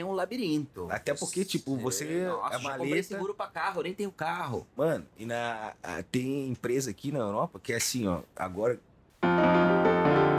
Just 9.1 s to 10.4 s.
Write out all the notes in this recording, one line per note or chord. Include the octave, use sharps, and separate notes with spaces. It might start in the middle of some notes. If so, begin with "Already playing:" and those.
F2 F4
D#4
F2
F4
F2 G4
F2 A4
D3
F4
G4